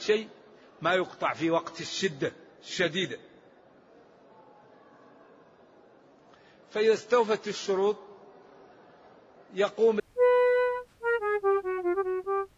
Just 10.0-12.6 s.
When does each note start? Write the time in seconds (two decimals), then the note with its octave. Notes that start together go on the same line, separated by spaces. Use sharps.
10.18 B4
11.01 A#4
11.21 G#4
11.42 G4
11.63 F#4
11.83 F4
11.95 G4
12.04 F#4
12.25 G4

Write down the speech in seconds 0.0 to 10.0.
شيء ما يقطع في وقت الشدة الشديدة. فإذا استوفت الشروط يقوم